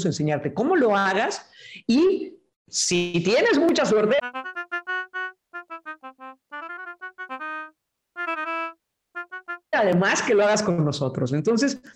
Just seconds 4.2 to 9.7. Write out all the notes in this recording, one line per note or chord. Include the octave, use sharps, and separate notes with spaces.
B3
C4
F#4
F4
F4
F#4
F#4
F4
E4
D#4
C4
C4
D4
E4
F4
F#4
F4
F#4
F#4
C4
D#4
F4
E4
D#4
E4
F4
F#4
F4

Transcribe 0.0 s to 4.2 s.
enseñarte, cómo lo hagas y si tienes mucha suerte,